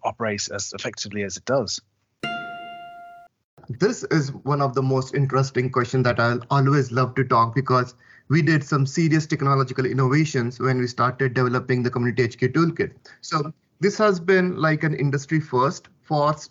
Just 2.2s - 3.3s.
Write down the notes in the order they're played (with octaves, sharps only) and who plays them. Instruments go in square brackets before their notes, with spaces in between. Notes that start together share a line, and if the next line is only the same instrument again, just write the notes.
[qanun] F5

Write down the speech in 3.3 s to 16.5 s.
This is one of the most interesting questions that I'll always love to talk because we did some serious technological innovations when we started developing the Community HQ toolkit. So, this has been like an industry first for